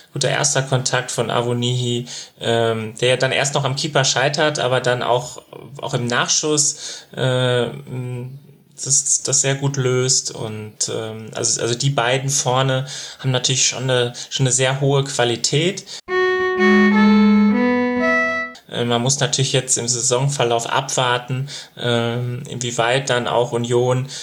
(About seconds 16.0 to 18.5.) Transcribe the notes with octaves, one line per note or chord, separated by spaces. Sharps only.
F#4
G#3 F#4
G#3 A4
B3
E5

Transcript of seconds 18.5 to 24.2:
Äh, man muss natürlich jetzt im Saisonverlauf abwarten, äh, inwieweit dann auch Union